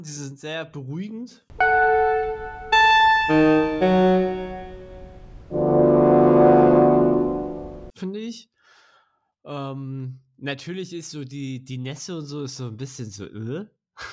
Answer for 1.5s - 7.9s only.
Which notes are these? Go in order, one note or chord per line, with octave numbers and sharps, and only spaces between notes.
A4 F#5
A5
D#3
F#3
D2 D3 F3 B3 F#4 D5